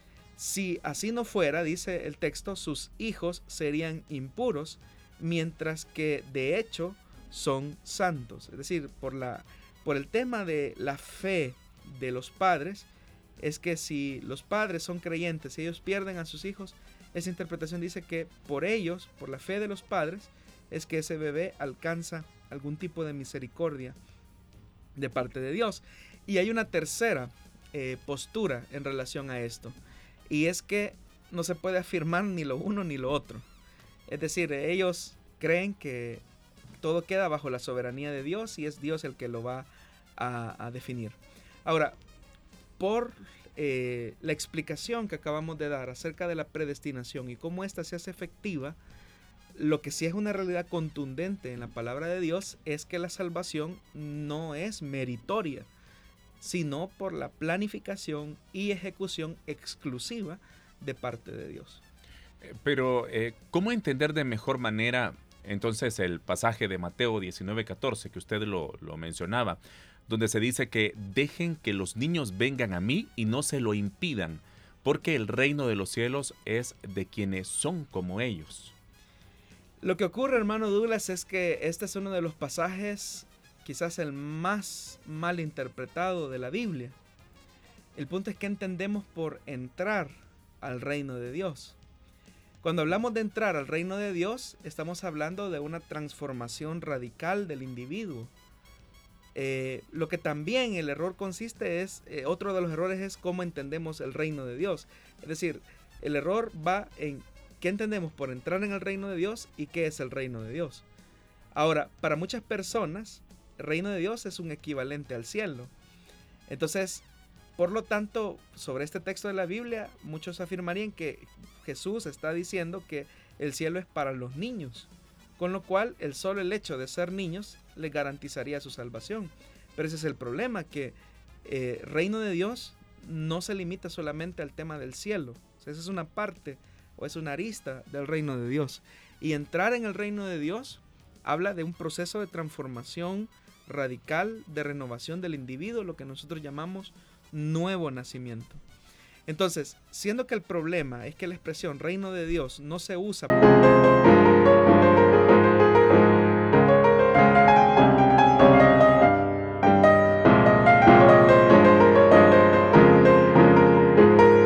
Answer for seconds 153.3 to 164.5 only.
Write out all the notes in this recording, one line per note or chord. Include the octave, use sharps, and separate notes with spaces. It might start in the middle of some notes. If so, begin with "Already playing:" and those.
Already playing: C#2 C3 F3 G#3 D#5
C#2 C3 F3 G#3 G#4
C5
C5
G2 F3 G#3 A#4
A#4
C#5
G2 F3 G#3
C5
A#4
G#4
G#2 F3 G#3 A#4
C5
G#4
A#4
G#2 F3 G#3
C#2 C#3 G#3 A#4
C#5
A#4
C5
C#2 C#3 G#3 F5
F5
G#5
G5
C#2 C3 G3 G#5
G5
G5
G#5
C#2 C3 G3 C#5
F5
D#5
D#5
G2 G3 F5
G2 G3 G5
D#5
C2 A#2 F3 G#3
D#5
F5
G5
C2 A#2 F3 G#3 F5
C#5
D#5
C5
G2 F3 G#3 C#5
C5
A#4
C#5
G2 F3 G#3 D#5
C5
C5
F2 C#3 F3 G#3 A#4
C5
F2 C#3 F3 G#3 A#4
A#4
A#4
G#2 F3 G#3 G#4
A#4